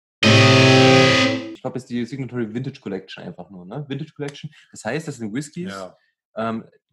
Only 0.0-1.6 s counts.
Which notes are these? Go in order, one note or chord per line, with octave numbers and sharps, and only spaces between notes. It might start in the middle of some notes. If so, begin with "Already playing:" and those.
A2 C3 C4 D#5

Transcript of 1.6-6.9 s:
Ich glaube, es ist die Signatory Vintage Collection einfach nur, ne? Vintage Collection. Das heißt, das sind Whiskys. Ja, Ähm,